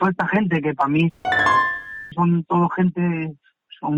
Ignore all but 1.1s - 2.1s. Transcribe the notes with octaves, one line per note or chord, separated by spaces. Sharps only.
F#5
A6
G#6
C6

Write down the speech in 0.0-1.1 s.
toda esta gente, que para mí